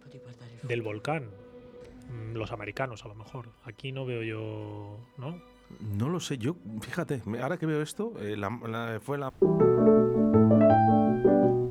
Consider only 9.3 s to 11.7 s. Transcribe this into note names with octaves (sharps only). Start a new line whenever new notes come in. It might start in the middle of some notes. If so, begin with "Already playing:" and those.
E3 G3
B2 A4
A3 D4
A4
B2
A3 D4
A2 A4
A3 D4 D5
E5
A2 G5
A3 D4
B2
G3 B3 D4
B2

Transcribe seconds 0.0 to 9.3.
Del volcán. Mm, Los americanos, a lo mejor. Aquí no veo yo, ¿no? No lo sé, yo, fíjate, me- ahora que veo esto, eh, la- la- fue la